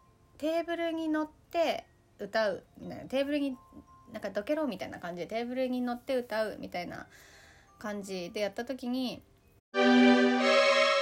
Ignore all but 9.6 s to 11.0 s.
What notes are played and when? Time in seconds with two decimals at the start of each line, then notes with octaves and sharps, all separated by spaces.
9.72 B3 G4 D5 G5
10.35 C#5 D#5 C6 C#6 E6